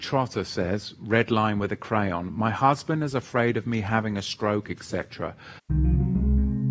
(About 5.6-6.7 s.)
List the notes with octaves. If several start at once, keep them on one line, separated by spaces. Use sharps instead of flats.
C2 D#3
F3
C3
F#3
C2 G#3
C3